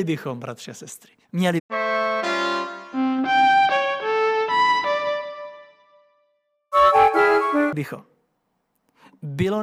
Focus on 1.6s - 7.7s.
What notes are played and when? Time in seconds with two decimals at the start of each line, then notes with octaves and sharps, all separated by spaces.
1.71 A3 C5 E5 C#6
2.22 G3 C#4 F4
2.95 C4
3.27 G5
3.71 C#5
4.03 A4
4.51 B5
4.87 D5
6.73 D5 C#6 E6
6.93 A4 G5 G#5
7.14 E4 G#4 F6
7.39 C#6
7.53 D4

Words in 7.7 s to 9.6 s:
bychom. Bylo